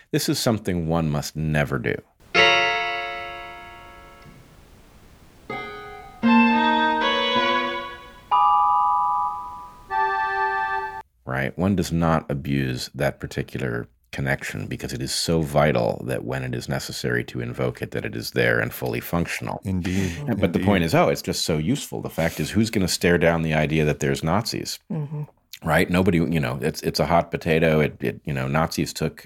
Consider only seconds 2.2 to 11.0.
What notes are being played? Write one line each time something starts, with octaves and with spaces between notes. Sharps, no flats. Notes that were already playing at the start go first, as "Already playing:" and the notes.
F4 A4 C#5 A#5 B5
G#4 F#5 G5
A#3 C5 A5
D#4
B4 C#5
B3 F4
G#5 B5 D6 D#6
G4 A5